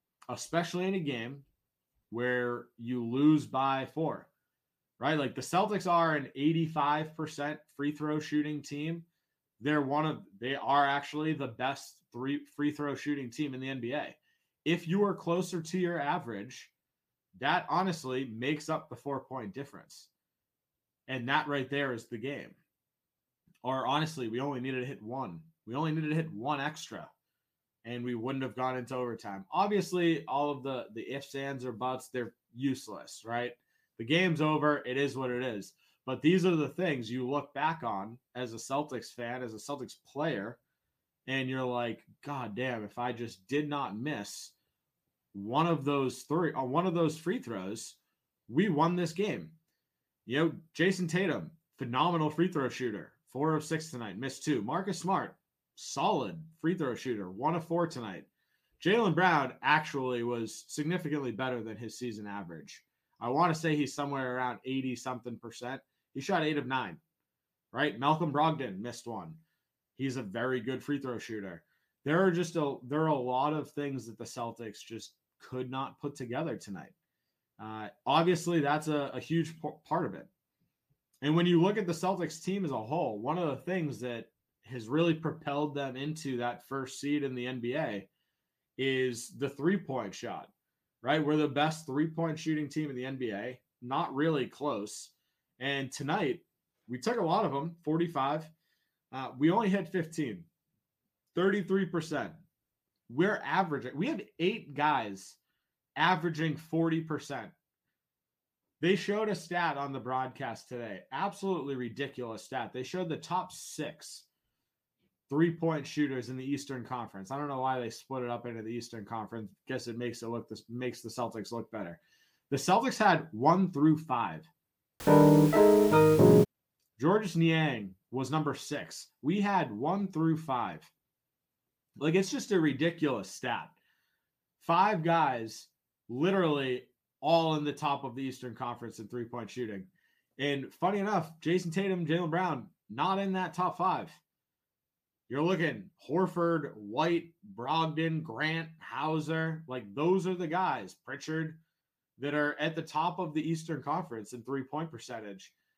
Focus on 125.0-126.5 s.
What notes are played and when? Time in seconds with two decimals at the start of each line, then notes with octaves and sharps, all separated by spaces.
125.07 D#3 G3 D4 D#4 A4 B4
125.53 G#3 D#4 A4 E5
125.91 G#1 D#4 A#4 D#6
126.18 G2 A#2 C#3 E3 F#3 G#3